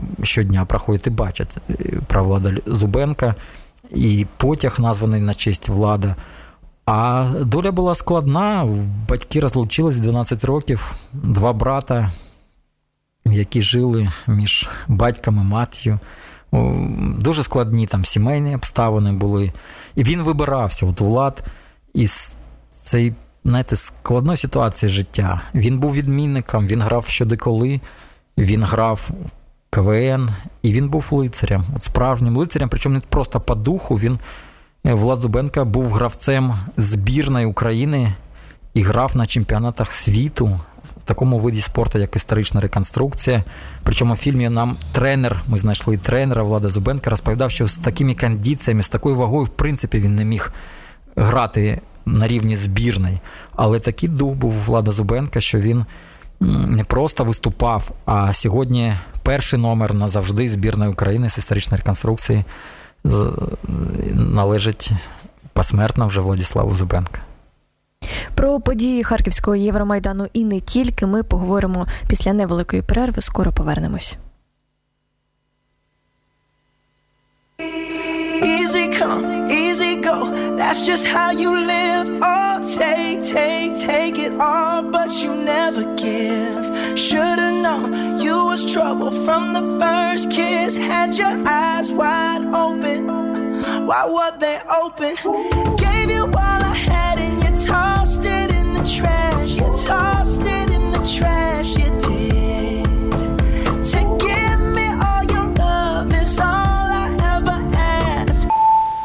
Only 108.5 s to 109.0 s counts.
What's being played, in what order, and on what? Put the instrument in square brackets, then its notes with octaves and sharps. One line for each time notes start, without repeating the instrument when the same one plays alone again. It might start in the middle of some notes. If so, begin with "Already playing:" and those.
Already playing: [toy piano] A5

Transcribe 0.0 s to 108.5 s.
щодня проходять і бачать е, про Влада Зубенка, і потяг названий на честь влада. А доля була складна. Батьки розлучились 12 років, два брата, які жили між батьком і матір'ю. Дуже складні там сімейні обставини були. І він вибирався. От Влад із цієї знаєте, складної ситуації життя. Він був відмінником, він грав щодеколи, він грав КВН, і він був лицарем, от справжнім лицарем, причому не просто по духу. він Е, Влад Зубенка був гравцем збірної України і грав на чемпіонатах світу в такому виді спорту, як історична реконструкція. Причому в фільмі нам тренер, ми знайшли тренера Влада Зубенка, розповідав, що з такими кондиціями, з такою вагою, в принципі, він не міг грати на рівні збірної. Але такий дух був Влада Зубенка, що він не просто виступав, а сьогодні перший номер назавжди збірної України з історичної реконструкції належить посмертно вже Владиславу Зубенка. Про події Харківського Євромайдану і не тільки ми поговоримо після невеликої перерви. Скоро повернемось. Easy come, easy go. That's just how you live. Oh, take, take, take it all, but you never give. Should've known you was trouble from the first kiss. Had your eyes wide open. Why were they open? Gave you all I had and you tossed it in the trash. You tossed it in the trash, you did. To give me all your love is all I ever ask.